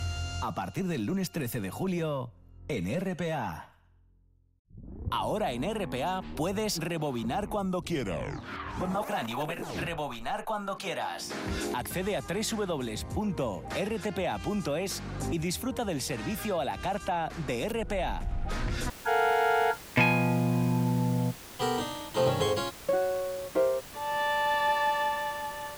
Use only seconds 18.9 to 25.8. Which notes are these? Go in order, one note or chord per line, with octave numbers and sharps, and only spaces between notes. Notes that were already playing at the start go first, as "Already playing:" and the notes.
A4 A#4 F5 F#5 G#5
B2 F3 G#5
B3 G4 A4 A#4
D4 D#4
C3 F3 A3 D#4
G2 D#3 C#4
F2 G#2 G#5 C6 C#6
C#4 F4 C#5
F#4 C#5
G4 A#4 C5 E5
D5 A5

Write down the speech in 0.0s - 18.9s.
A partir del lunes 13 de julio en RPA. Ahora en RPA puedes rebobinar cuando quieras. No, rebobinar cuando quieras. Accede a www.rtpa.es y disfruta del servicio a la carta de RPA.